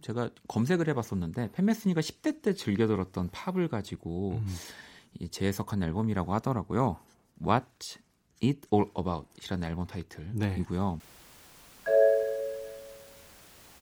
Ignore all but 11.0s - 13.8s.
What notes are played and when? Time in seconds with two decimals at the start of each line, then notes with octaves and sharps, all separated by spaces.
11.86 A4 C#5 E5 G#6